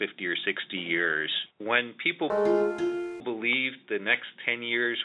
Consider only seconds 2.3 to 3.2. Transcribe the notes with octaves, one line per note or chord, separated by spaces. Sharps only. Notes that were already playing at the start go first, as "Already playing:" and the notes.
Already playing: G#3 A3
F4
F4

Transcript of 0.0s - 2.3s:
50 or 60 years. When people